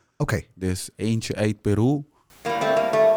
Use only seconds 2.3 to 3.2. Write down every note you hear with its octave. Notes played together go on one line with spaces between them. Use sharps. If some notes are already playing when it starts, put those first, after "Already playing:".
A2 G3 A#3
A3 C4
A#3
A3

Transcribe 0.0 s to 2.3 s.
Oké. Dus eentje uit Peru.